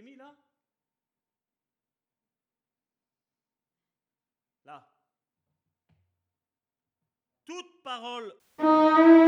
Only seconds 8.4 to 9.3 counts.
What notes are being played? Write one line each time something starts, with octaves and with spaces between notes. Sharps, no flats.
D#4
E4